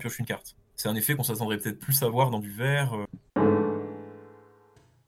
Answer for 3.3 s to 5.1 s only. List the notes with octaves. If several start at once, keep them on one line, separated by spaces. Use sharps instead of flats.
G#2 D3 E3 A3